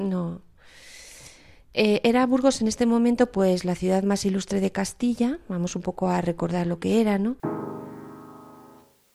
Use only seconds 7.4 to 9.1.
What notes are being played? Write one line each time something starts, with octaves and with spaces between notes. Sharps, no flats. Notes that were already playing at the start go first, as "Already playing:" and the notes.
D#2 A2 C3 D#3 E3 G#3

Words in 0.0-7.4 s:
No. Eh, era Burgos en este momento pues la ciudad más ilustre de Castilla, vamos un poco a recordar lo que era, ¿no?